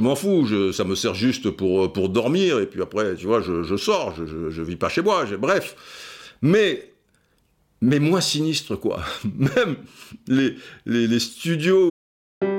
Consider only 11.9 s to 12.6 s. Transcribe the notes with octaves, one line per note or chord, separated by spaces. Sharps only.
G3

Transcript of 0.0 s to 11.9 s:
m'en fous, je, ça me sert juste pour pour dormir et puis après, tu vois, je, sors, je, je, vis pas chez moi, bref. Mais mais moins sinistre, quoi. Même les, les, studios